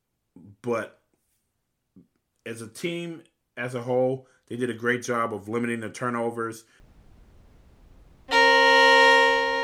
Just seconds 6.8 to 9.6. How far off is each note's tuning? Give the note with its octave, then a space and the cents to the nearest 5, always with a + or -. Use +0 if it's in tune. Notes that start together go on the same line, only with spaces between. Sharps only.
C4 +45 A#4 +0